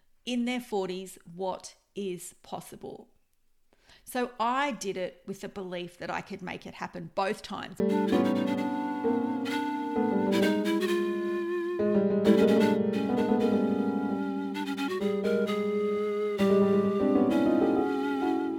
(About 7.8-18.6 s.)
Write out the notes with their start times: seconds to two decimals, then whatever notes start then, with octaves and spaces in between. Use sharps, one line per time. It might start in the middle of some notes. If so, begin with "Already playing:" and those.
Already playing: G3 A3
7.90 D4
8.07 E4
8.12 B3 C#4 F4
8.24 D#4
8.35 D#4
8.46 D4
8.58 D4
9.04 A#3 C4
9.45 C#4
9.50 D4
9.96 A3 B3
10.11 G3
10.27 G3
10.32 E4
10.37 G3
10.42 G#3 D#4
10.65 E4
10.81 F#4
10.87 F4
11.79 G#3
11.94 G3
12.10 G#3
12.25 G3 A3 E4
12.37 C#4
12.41 G#3 A#3
12.48 C#4
12.56 G3 A3 D4
12.94 C#4
13.09 B3
13.17 G#3 A#3 D4
13.28 A3 B3
13.39 G#3 A#3 C#4
13.52 G3 A3
14.09 G3
14.54 D4
14.66 C#4
14.77 C#4
14.89 F#4
15.00 G3 G#4
15.24 G#3 A#4
15.47 G#4
16.38 G3 G4
16.50 G#3
16.62 G3
16.73 G#3
16.84 G#3
17.00 C4 D4
17.15 B3 C#4
17.30 C#4 D4 E4
17.46 D#4 F4
17.61 G4 A4
17.76 F#4 G#4
18.22 E4 F#4